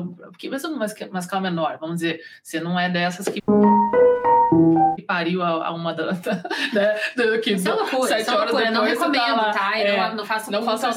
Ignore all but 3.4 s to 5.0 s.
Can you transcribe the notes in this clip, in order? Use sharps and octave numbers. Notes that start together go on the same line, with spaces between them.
G#3
A#5
B4
A#5
E3
G5